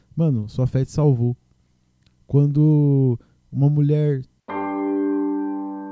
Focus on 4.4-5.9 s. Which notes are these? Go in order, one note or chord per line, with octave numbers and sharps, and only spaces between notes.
G2 D4 G4 C6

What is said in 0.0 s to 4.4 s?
Mano, sua fé te salvou. Quando uma mulher